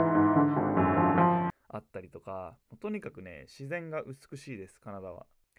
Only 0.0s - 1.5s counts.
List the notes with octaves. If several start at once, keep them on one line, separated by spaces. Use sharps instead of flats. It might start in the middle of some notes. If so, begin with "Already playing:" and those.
Already playing: G#2 E3
G#2
D3
G#1
F#2
F3
F3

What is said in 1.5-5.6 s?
あったりとかとにかくね自然が美しいですカナダは